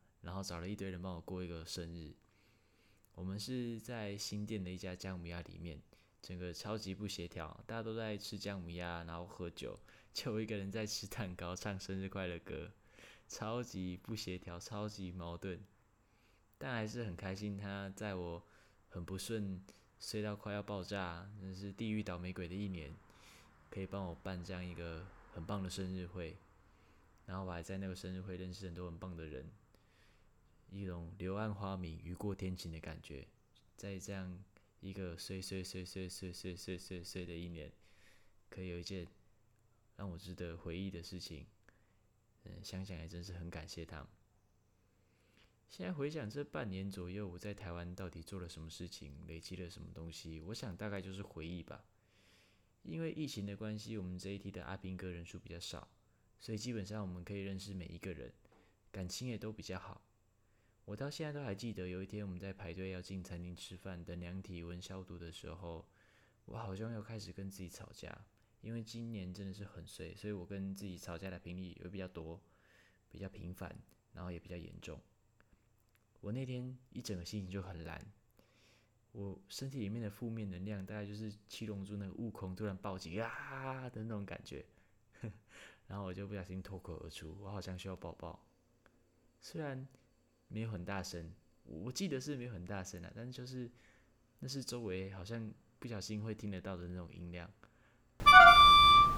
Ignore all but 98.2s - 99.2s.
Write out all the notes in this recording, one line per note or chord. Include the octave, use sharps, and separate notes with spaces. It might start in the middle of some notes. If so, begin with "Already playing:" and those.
D6
F#5
F5
D6